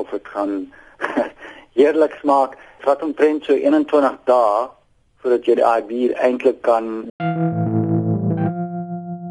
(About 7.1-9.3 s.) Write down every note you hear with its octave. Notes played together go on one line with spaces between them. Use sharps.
E3 F5
E3
A2
A2
E3
A2
G3
E3
G5
F3 F5